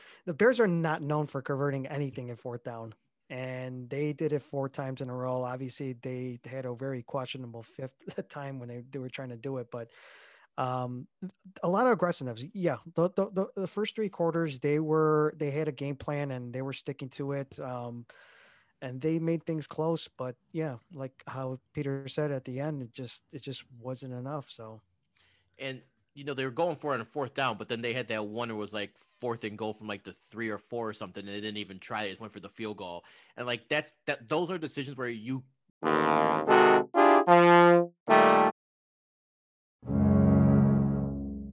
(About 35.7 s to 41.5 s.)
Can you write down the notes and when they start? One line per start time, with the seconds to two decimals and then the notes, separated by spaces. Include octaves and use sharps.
35.83 A1 D#2
36.47 C3 D#3 G#3 F#4 A4
36.95 D4 E4 F4 G4 G#4
37.28 F3
38.08 A#2 D#3 G3 A3
39.87 C#2 F#2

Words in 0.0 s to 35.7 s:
The Bears are not known for converting anything in fourth down, and they did it four times in a row. Obviously, they had a very questionable fifth time when they, they were trying to do it, but um a lot of aggressiveness. Yeah the, the the first three quarters they were they had a game plan and they were sticking to it um and they made things close but yeah like how peter said at the end it just it just wasn't enough so. And you know they were going for it on a fourth down but then they had that one it was like fourth and goal from like the three or four or something and they didn't even try it just went for the field goal. And like that's that those are decisions where you